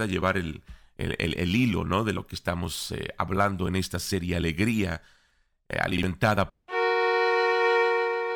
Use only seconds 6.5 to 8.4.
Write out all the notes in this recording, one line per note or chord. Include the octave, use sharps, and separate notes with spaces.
F#4 A#4